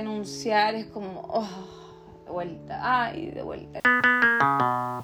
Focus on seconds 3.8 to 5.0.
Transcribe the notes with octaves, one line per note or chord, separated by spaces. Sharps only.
B3
B3
A#3
C#3
B2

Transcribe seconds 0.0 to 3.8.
a anunciar es como, oh, de vuelta, ay, de vuelta.